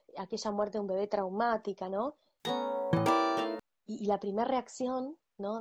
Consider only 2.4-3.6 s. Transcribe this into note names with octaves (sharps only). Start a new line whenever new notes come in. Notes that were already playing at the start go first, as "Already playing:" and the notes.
A3 B3 C#4 A#5
A2 E3 D#5
E4 G4 A#4 D5
A3 D#4 F5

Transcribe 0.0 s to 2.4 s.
aquella muerte de un bebé traumática, ¿no?